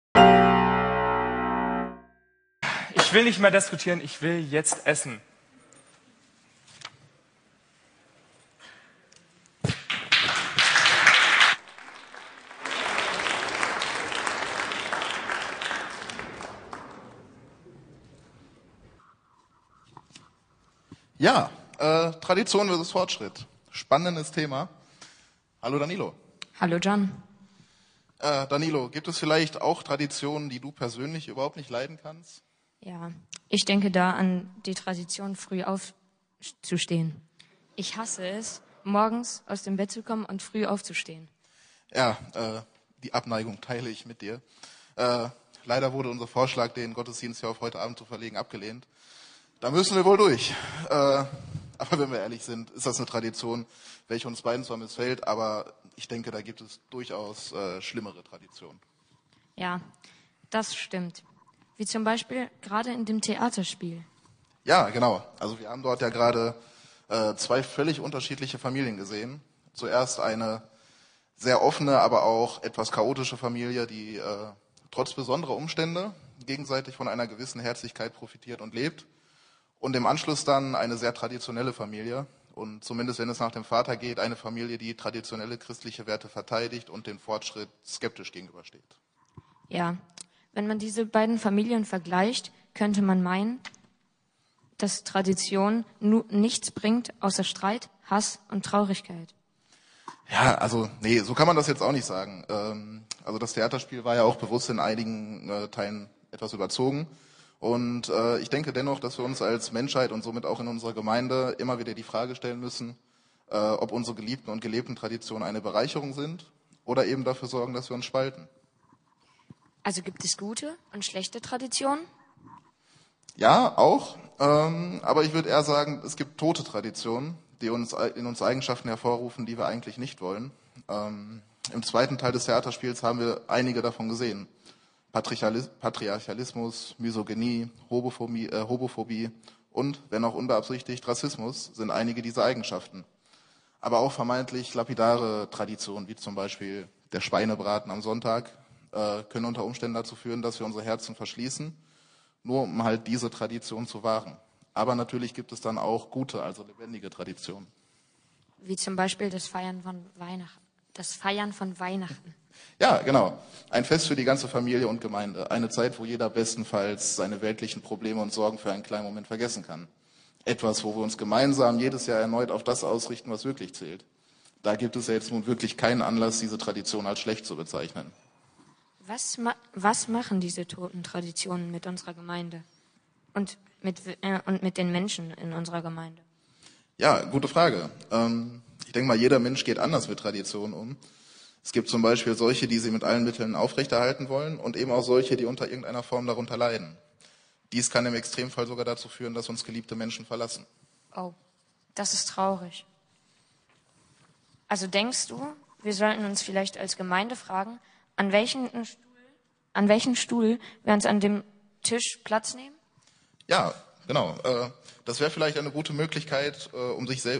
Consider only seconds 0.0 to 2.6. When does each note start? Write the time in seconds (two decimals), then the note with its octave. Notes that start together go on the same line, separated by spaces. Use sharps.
0.15 B1 G4 F5 F7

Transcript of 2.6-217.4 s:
Ich will nicht mehr diskutieren, ich will jetzt essen. Ja, äh, Tradition versus Fortschritt. Spannendes Thema. Hallo Danilo. Hallo John. Äh, Danilo, gibt es vielleicht auch Traditionen, die du persönlich überhaupt nicht leiden kannst? Ja, ich denke da an die Tradition, früh aufzustehen. Ich hasse es, morgens aus dem Bett zu kommen und früh aufzustehen. Ja, äh, die Abneigung teile ich mit dir. Äh, leider wurde unser Vorschlag, den Gottesdienst hier auf heute Abend zu verlegen, abgelehnt. Da müssen wir wohl durch. Äh, aber wenn wir ehrlich sind, ist das eine Tradition, welche uns beiden zwar missfällt, aber ich denke, da gibt es durchaus äh, schlimmere Traditionen. Ja, das stimmt. Wie zum Beispiel gerade in dem Theaterspiel. Ja, genau. Also wir haben dort ja gerade äh, zwei völlig unterschiedliche Familien gesehen. Zuerst eine sehr offene, aber auch etwas chaotische Familie, die äh, trotz besonderer Umstände gegenseitig von einer gewissen Herzlichkeit profitiert und lebt. Und im Anschluss dann eine sehr traditionelle Familie. Und zumindest wenn es nach dem Vater geht, eine Familie, die traditionelle christliche Werte verteidigt und den Fortschritt skeptisch gegenübersteht. Ja, wenn man diese beiden Familien vergleicht, könnte man meinen, dass Tradition nichts bringt außer Streit, Hass und Traurigkeit. Ja, also nee, so kann man das jetzt auch nicht sagen. Ähm, also das Theaterspiel war ja auch bewusst in einigen äh, Teilen etwas überzogen. Und äh, ich denke dennoch, dass wir uns als Menschheit und somit auch in unserer Gemeinde immer wieder die Frage stellen müssen, äh, ob unsere geliebten und gelebten Traditionen eine Bereicherung sind oder eben dafür sorgen, dass wir uns spalten. Also gibt es gute und schlechte Traditionen? Ja, auch. Ähm, aber ich würde eher sagen, es gibt tote Traditionen, die uns in uns Eigenschaften hervorrufen, die wir eigentlich nicht wollen. Ähm, Im zweiten Teil des Theaterspiels haben wir einige davon gesehen. Patriarchalis- Patriarchalismus, Misogynie, Homophobie, äh, Homophobie und, wenn auch unbeabsichtigt, Rassismus sind einige dieser Eigenschaften. Aber auch vermeintlich lapidare Traditionen, wie zum Beispiel der Schweinebraten am Sonntag, äh, können unter Umständen dazu führen, dass wir unsere Herzen verschließen, nur um halt diese Tradition zu wahren. Aber natürlich gibt es dann auch gute, also lebendige Traditionen. Wie zum Beispiel das Feiern von Weihnachten. Das Feiern von Weihnachten. Ja, genau. Ein Fest für die ganze Familie und Gemeinde. Eine Zeit, wo jeder bestenfalls seine weltlichen Probleme und Sorgen für einen kleinen Moment vergessen kann. Etwas, wo wir uns gemeinsam jedes Jahr erneut auf das ausrichten, was wirklich zählt. Da gibt es ja jetzt nun wirklich keinen Anlass, diese Tradition als schlecht zu bezeichnen. Was, ma was machen diese toten Traditionen mit unserer Gemeinde und mit, äh, und mit den Menschen in unserer Gemeinde? Ja, gute Frage. Ähm, ich denke mal, jeder Mensch geht anders mit Traditionen um. Es gibt zum Beispiel solche, die sie mit allen Mitteln aufrechterhalten wollen und eben auch solche, die unter irgendeiner Form darunter leiden. Dies kann im Extremfall sogar dazu führen, dass uns geliebte Menschen verlassen. Oh, das ist traurig. Also denkst du, wir sollten uns vielleicht als Gemeinde fragen, an welchen Stuhl, an welchen Stuhl wir uns an dem Tisch Platz nehmen? Ja, genau. Äh, das wäre vielleicht eine gute Möglichkeit, äh, um, sich